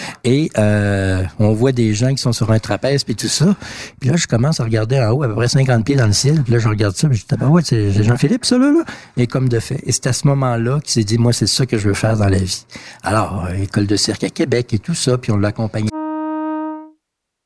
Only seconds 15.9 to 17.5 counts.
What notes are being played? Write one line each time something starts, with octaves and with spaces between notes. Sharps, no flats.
D#4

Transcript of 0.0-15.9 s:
et euh, on voit des gens qui sont sur un trapèze puis tout ça. Puis là, je commence à regarder en haut, à peu près 50 pieds dans le ciel. Puis là, je regarde ça, puis je dis, ah ben ouais, c'est Jean-Philippe, ça, là, là. Et comme de fait. Et c'est à ce moment-là qu'il s'est dit, moi, c'est ça que je veux faire dans la vie. Alors, euh, école de cirque à Québec et tout ça, puis on l'a accompagné Vous